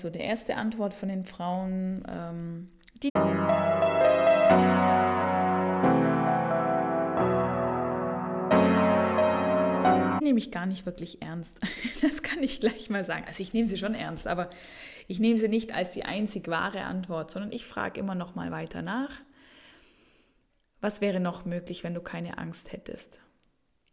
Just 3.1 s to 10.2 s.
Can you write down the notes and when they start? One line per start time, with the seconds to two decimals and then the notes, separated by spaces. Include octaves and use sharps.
3.15 F#2 E3 G3 D#5
3.49 E5
3.82 E5
4.01 C5
4.05 D#5
4.27 E5
4.49 F#2 F#3 B3 F#5
5.83 C3 E3 A3 C4 F#5
6.05 E5
6.27 F#5
6.51 E5
7.17 E2 B2 F#3 B3 E5
8.51 F#2 F#3 A3 C4 D#5
9.18 D#5
9.85 G2 F#3 C4 F#5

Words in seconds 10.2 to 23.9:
nehme ich gar nicht wirklich ernst. Das kann ich gleich mal sagen. Also ich nehme sie schon ernst, aber ich nehme sie nicht als die einzig wahre Antwort, sondern ich frage immer noch mal weiter nach. Was wäre noch möglich, wenn du keine Angst hättest?